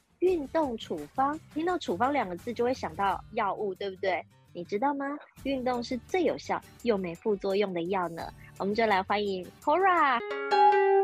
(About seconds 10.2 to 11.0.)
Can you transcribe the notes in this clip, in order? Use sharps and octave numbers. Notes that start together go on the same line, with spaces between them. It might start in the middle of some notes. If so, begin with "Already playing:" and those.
Already playing: G#4
C#4
G4 G#5
G4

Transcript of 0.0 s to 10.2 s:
运动处方。听到处方两个字就会想到药物，对不对？你知道吗？运动是最有效又没副作用的药呢。我们就来欢迎 Cora。